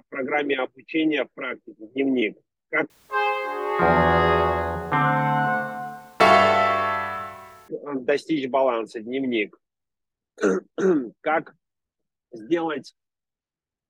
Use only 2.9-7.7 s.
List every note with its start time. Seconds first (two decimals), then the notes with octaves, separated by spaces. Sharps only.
3.11 G#4 C5
3.44 D4 F#4 G#4
3.79 E2 F3
4.92 D3 A3 C4 C5 F#5
6.20 G2 F#4 A4 E5 F5 C#6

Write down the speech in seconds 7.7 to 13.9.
а, достичь баланса, дневник, как сделать